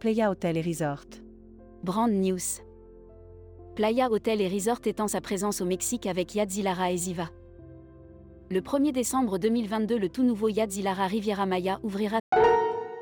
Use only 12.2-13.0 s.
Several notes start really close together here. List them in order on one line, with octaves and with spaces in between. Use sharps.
F#5 A4 A#4 A#5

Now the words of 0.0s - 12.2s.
Playa Hotel et Resort. Brand News. Playa Hotel et Resort étend sa présence au Mexique avec Yadzilara et Ziva. Le 1er décembre 2022, le tout nouveau Yadzilara Riviera Maya ouvrira